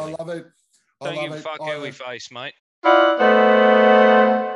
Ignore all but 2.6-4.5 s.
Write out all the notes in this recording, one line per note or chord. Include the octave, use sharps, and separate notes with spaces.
E4 F4 D5 D#5 F#5
A3 B3 C5 D#5 F#5